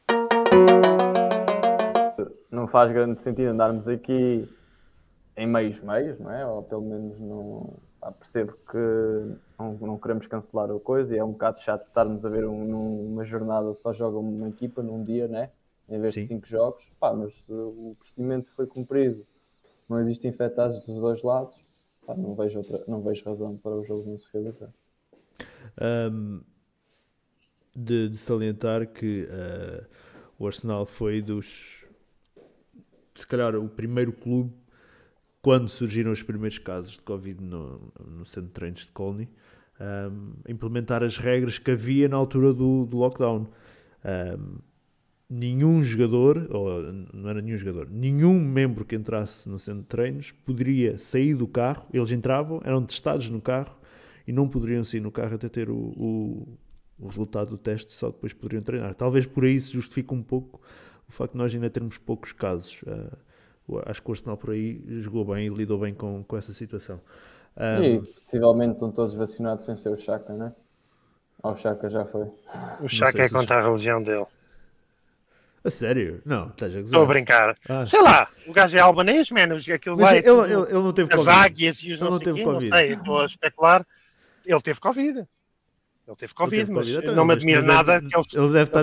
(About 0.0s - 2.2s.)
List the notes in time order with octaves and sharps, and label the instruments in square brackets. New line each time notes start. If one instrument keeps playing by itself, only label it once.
[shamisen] A#3 A#4
A#3 A#4
A#4
[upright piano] F#3 [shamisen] B3 B4
[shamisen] A#3 A#4
E3 E4
B3
A#3
A3
G#3
A#3
A3
A#3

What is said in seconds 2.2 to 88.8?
não faz grande sentido andarmos aqui em meios meios, não é? Ou pelo menos não pá, percebo que não, não, queremos cancelar a coisa e é um bocado chato estarmos a ver um, numa jornada só joga uma equipa num dia, né? Em vez Sim. de cinco jogos, pá, mas o procedimento foi cumprido, não existem infectados dos dois lados, pá, não, vejo outra, não vejo razão para o jogo não se realizar. Um, de, de salientar que uh, o Arsenal foi dos se calhar o primeiro clube quando surgiram os primeiros casos de Covid no, no centro de treinos de Colney um, implementar as regras que havia na altura do, do lockdown um, nenhum jogador ou não era nenhum jogador nenhum membro que entrasse no centro de treinos poderia sair do carro eles entravam, eram testados no carro e não poderiam sair no carro até ter o, o, o resultado do teste só depois poderiam treinar. Talvez por aí se justifique um pouco o facto de nós ainda termos poucos casos. Uh, acho que o Arsenal por aí jogou bem e lidou bem com, com essa situação. Um, e possivelmente estão todos vacinados sem ser o Chaka, não é? Ou o Chaka já foi? O Chaka é contra a religião dele. A sério? Não, estás a gozar. Estou a brincar. Ah. Sei lá, o gajo é albanês, menos aquilo Mas lá. É ele, ele, ele, não teve as Covid. As águias e os ele não, não teve Covid. Não sei, estou a especular. Ele teve Covid. Ele teve Covid, mas COVID, não me admira nada deve, que ele, ele deve estar